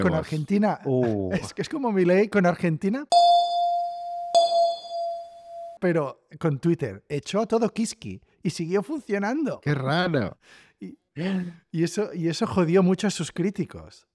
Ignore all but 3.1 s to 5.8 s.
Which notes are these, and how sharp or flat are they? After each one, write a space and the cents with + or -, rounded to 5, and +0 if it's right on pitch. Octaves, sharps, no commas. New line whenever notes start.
F5 -5
F5 -45